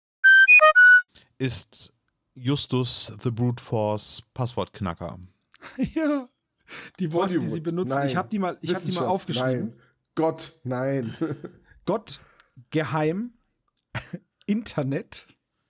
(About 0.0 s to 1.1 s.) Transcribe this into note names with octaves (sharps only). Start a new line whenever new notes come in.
G6
D#7
D#5
F#6